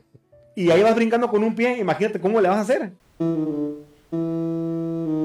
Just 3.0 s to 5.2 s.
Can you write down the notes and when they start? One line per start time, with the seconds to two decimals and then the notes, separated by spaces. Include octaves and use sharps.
3.20 E3
3.35 D#3
3.45 D#3
3.51 D3
4.13 E3
5.06 D#3